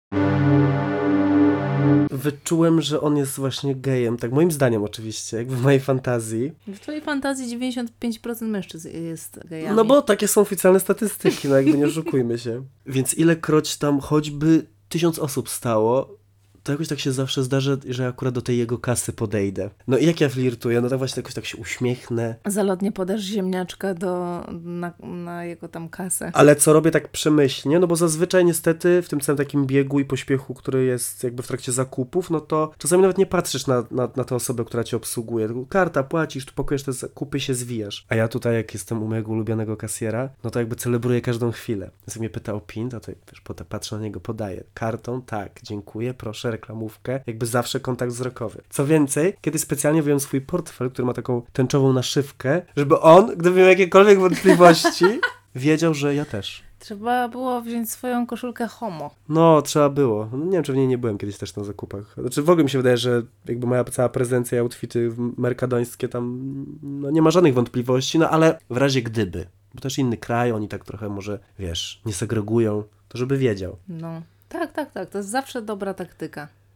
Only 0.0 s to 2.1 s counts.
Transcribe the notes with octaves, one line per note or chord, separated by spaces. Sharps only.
G2 C#3 D4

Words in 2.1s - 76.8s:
wyczułem, że on jest właśnie gejem, tak moim zdaniem oczywiście, jakby w mojej fantazji. W twojej fantazji 95% mężczyzn jest gejami. No bo takie są oficjalne statystyki, no jakby nie oszukujmy się. Więc ilekroć tam choćby tysiąc osób stało, to jakoś tak się zawsze zdarza, że akurat do tej jego kasy podejdę. No i jak ja flirtuję, no tak właśnie jakoś tak się uśmiechnę. Zalotnie podasz ziemniaczka do, na, na jego tam kasę. Ale co robię tak przemyślnie, no bo zazwyczaj niestety w tym całym takim biegu i pośpiechu, który jest jakby w trakcie zakupów, no to czasami nawet nie patrzysz na, na, na tę osobę, która cię obsługuje, tylko karta, płacisz, tu pakujesz te zakupy, się zwijasz. A ja tutaj, jak jestem u mojego ulubionego kasjera, no to jakby celebruję każdą chwilę. Więc jak mnie pyta o PIN, to, to wiesz, potem patrzę na niego, podaję. Kartą, tak, dziękuję, proszę, reklamówkę. Jakby zawsze kontakt wzrokowy. Co więcej, kiedy specjalnie wyjąłem swój portfel, który ma taką tęczową naszywkę, żeby on, gdyby miał jakiekolwiek wątpliwości, wiedział, że ja też. Trzeba było wziąć swoją koszulkę homo. No, trzeba było. No, nie wiem, czy w niej nie byłem kiedyś też na zakupach. Znaczy, w ogóle mi się wydaje, że jakby moja cała prezencja i outfity merkadońskie tam, no nie ma żadnych wątpliwości, no ale w razie gdyby, bo też inny kraj, oni tak trochę może, wiesz, nie segregują, to żeby wiedział. No. Tak, tak, tak. To jest zawsze dobra taktyka.